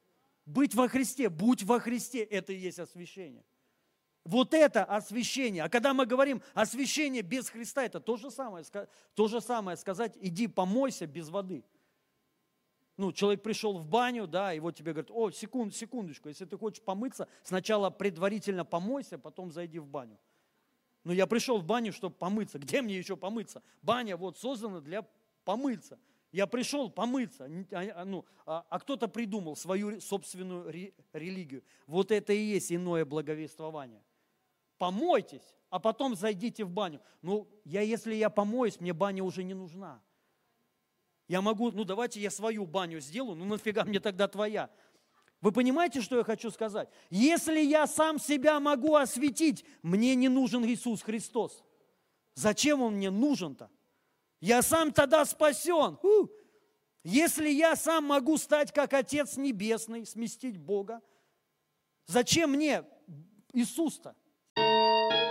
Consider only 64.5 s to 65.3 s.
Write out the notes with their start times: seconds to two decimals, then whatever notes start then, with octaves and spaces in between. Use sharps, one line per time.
64.57 A3 A#5
65.10 A#4 G#5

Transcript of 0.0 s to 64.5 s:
Быть во Христе, будь во Христе, это и есть освящение. Вот это освящение. А когда мы говорим освящение без Христа, это то же самое, то же самое сказать, иди помойся без воды– ну, человек пришел в баню, да, и вот тебе говорят, о, секунд, секундочку, если ты хочешь помыться, сначала предварительно помойся, потом зайди в баню. Ну, я пришел в баню, чтобы помыться. Где мне еще помыться? Баня вот создана для помыться. Я пришел помыться, а, а, ну, а, а кто-то придумал свою собственную религию. Вот это и есть иное благовествование. Помойтесь, а потом зайдите в баню. Ну, я, если я помоюсь, мне баня уже не нужна. Я могу, ну давайте я свою баню сделаю, ну нафига мне тогда твоя? Вы понимаете, что я хочу сказать? Если я сам себя могу осветить, мне не нужен Иисус Христос. Зачем Он мне нужен-то? Я сам тогда спасен. У! Если я сам могу стать как Отец Небесный, сместить Бога, зачем мне Иисус-то?